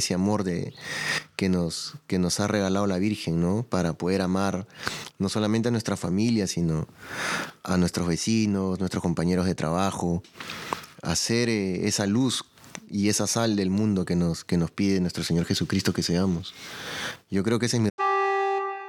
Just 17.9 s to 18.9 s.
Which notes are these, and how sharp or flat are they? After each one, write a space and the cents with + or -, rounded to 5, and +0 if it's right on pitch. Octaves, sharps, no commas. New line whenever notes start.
G4 +0 G#5 +0